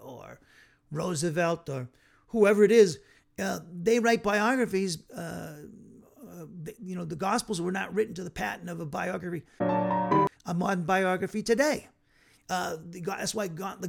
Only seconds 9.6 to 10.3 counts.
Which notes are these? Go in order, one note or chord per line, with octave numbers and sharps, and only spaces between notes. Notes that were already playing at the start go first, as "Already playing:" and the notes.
Already playing: A#2 F#3 A#3 D4
A5
A#5
D#3 G3 B5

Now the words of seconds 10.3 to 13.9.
a modern biography today. Uh, the, that's why the